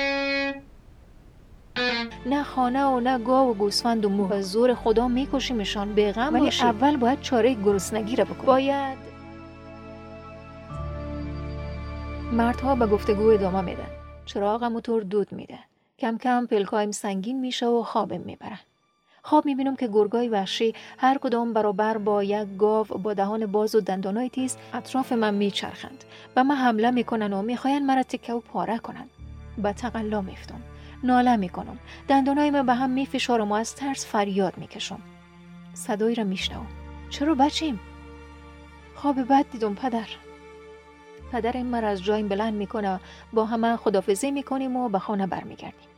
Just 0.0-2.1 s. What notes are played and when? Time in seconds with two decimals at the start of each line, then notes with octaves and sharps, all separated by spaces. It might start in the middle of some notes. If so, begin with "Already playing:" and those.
Already playing: C#4
1.78 B3
1.89 A#3